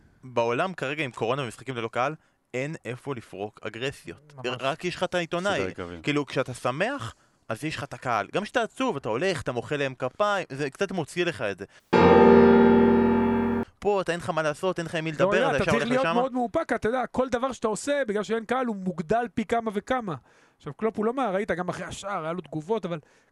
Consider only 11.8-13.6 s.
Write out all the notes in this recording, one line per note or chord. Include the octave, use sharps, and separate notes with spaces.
F1 F3 G3 A#3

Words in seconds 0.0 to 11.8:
בעולם כרגע עם קורונה ומשחקים ללא קהל, אין איפה לפרוק אגרסיות. רק יש לך את העיתונאי. כאילו כשאתה שמח... אז יש לך את הקהל. גם כשאתה עצוב, אתה הולך, אתה מוחא להם כפיים, זה קצת מוציא לך את זה.